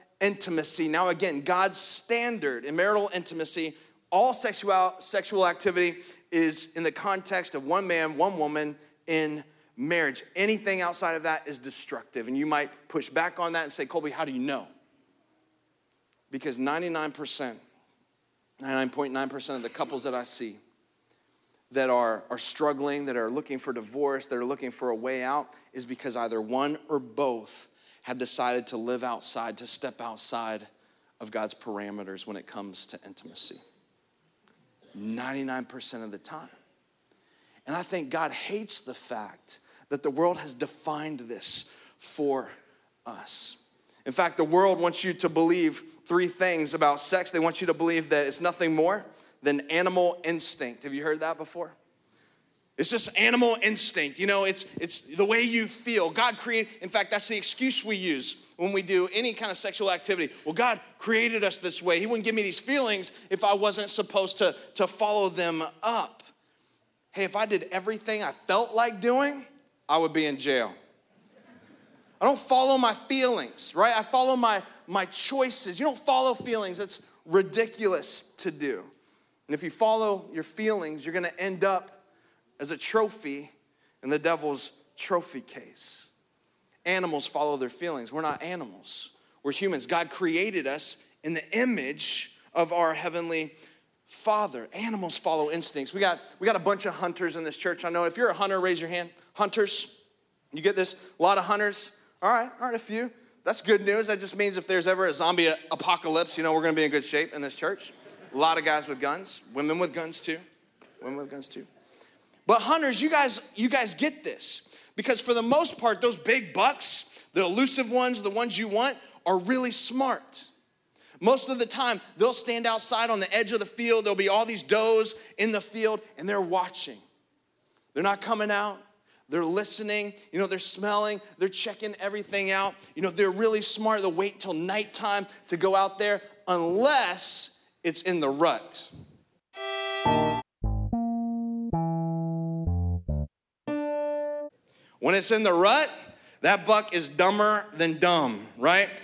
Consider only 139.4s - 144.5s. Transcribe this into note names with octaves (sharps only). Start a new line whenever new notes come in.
G4 E5
A#1 D#3 A5
G#1
A#3
E3
F2
D2
D4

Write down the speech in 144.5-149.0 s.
When it's in the rut, that buck is dumber than dumb, right?